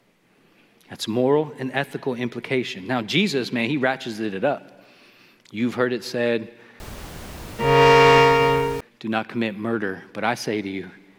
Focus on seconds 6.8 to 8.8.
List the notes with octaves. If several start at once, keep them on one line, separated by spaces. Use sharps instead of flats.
C#3 A#4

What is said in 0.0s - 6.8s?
That's moral and ethical implication. Now, Jesus, man, he ratcheted it up. You've heard it said,